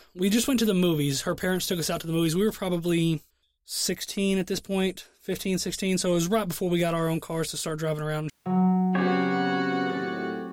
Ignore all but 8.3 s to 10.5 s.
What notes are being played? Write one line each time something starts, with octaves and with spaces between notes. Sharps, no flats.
F#3
C#3 B3 C4 F#4 G4 C#5
D#2 A2 A6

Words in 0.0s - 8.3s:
We just went to the movies. Her parents took us out to the movies. We were probably 16 at this point, 15, 16. So it was right before we got our own cars to start driving around and